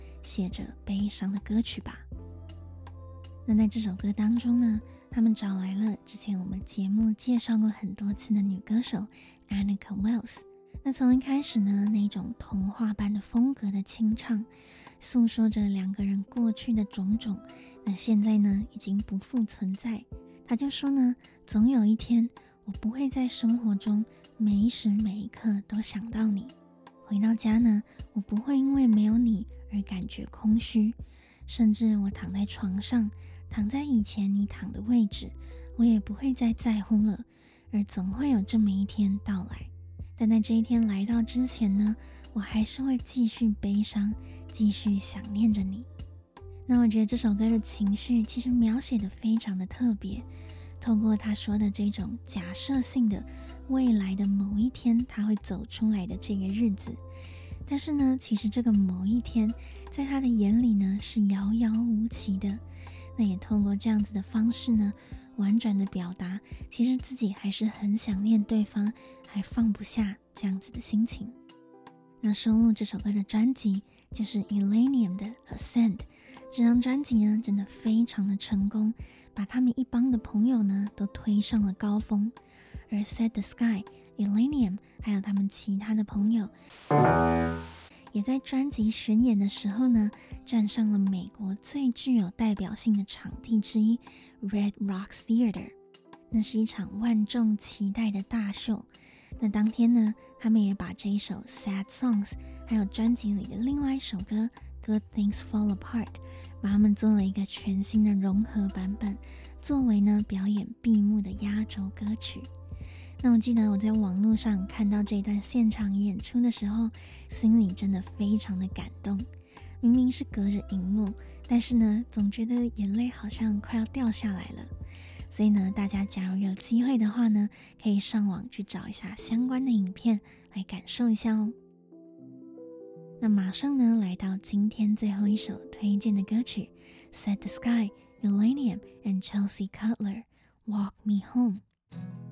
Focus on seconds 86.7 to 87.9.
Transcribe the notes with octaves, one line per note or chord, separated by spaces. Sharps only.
D3
B2
E2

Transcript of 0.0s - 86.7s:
写着悲伤的歌曲吧。那在这首歌当中呢，他们找来了之前我们节目介绍过很多次的女歌手 Anneka Wells。那从一开始呢，那种童话般的风格的清唱，诉说着两个人过去的种种。那现在呢，已经不复存在。他就说呢，总有一天，我不会在生活中每一时每一刻都想到你。回到家呢，我不会因为没有你而感觉空虚。甚至我躺在床上，躺在以前你躺的位置，我也不会再在乎了。而总会有这么一天到来。但在这一天来到之前呢，我还是会继续悲伤，继续想念着你。那我觉得这首歌的情绪其实描写的非常的特别，透过他说的这种假设性的未来的某一天他会走出来的这个日子，但是呢，其实这个某一天在他的眼里呢是遥遥无期的。那也通过这样子的方式呢，婉转的表达，其实自己还是很想念对方，还放不下这样子的心情。那收录这首歌的专辑就是 Illenium 的 Ascend。这张专辑呢，真的非常的成功，把他们一帮的朋友呢都推上了高峰。而 Set the Sky、Illenium 还有他们其他的朋友，